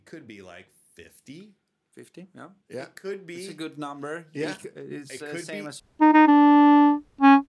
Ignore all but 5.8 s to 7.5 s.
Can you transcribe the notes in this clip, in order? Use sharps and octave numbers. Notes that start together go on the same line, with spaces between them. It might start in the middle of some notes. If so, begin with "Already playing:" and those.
D#4
D#4
D4
C#4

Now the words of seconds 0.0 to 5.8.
could be like fifty. Fifty. Yeah. Yeah. It could be. It's a good number. Yeah. It's It the could same be. as